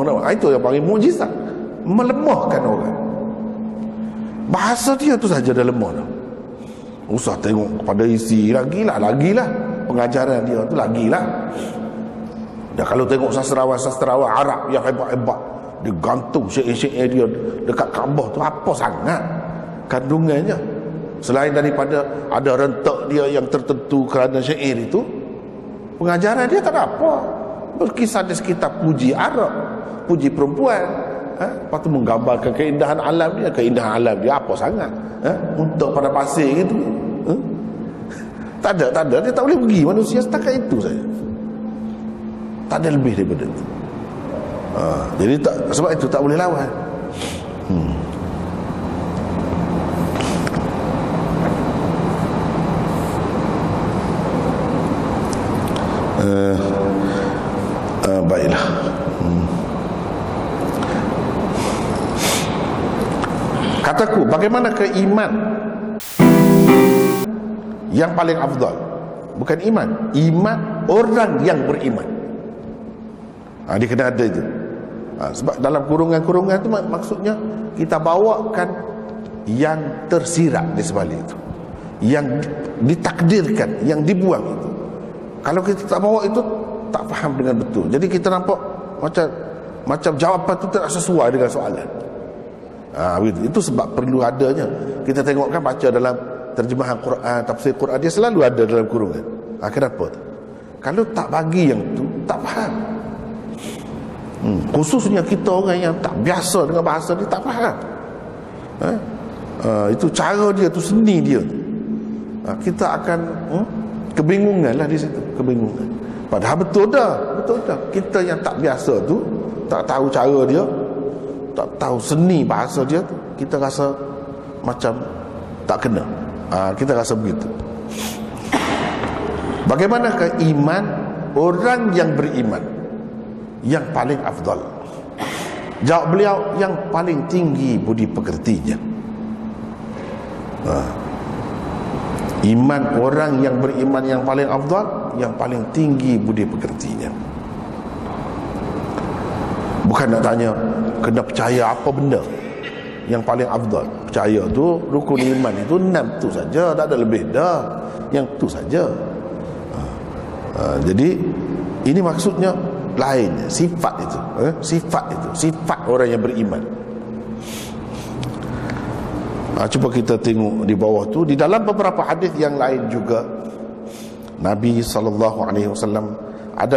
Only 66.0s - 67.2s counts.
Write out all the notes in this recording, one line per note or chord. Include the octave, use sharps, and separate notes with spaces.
E3 G3 B3 E4 G4
C3 F#3 C4 D#4 G4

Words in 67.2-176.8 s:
yang paling afdal? Bukan iman iman orang yang beriman ha, dia kena ada itu ha, sebab dalam kurungan-kurungan itu mak maksudnya kita bawakan yang tersirat di sebalik itu. Yang ditakdirkan yang dibuang itu. Kalau kita tak bawa itu tak faham dengan betul. Jadi kita nampak macam macam jawapan itu tidak sesuai dengan soalan. Ha, begitu. itu sebab perlu adanya. Kita tengokkan baca dalam terjemahan Quran tafsir Quran dia selalu ada dalam kurungan. Ha, kenapa? Kalau tak bagi yang tu tak faham hmm. khususnya kita orang yang tak biasa dengan bahasa dia tak faham. Eh? uh, itu cara dia tu seni dia. Uh, kita akan hmm, kebingungan lah di situ kebingungan. Padahal betul dah betul dah. Kita yang tak biasa tu tak tahu cara dia tak tahu seni bahasa dia tu kita rasa macam tak kena. Uh, kita rasa begitu. Bagaimanakah iman? Orang yang beriman yang paling afdal jawab beliau yang paling tinggi budi pekertinya ha. iman orang yang beriman yang paling afdal yang paling tinggi budi pekertinya bukan nak tanya kena percaya apa benda yang paling afdal percaya tu rukun iman itu enam tu saja tak ada lebih dah yang tu saja ha. Ha. jadi ini maksudnya lain. Sifat itu. Eh? sifat itu. Sifat orang yang beriman. Ha, cuba kita tengok di bawah tu. Di dalam beberapa hadis yang lain juga Nabi saw ada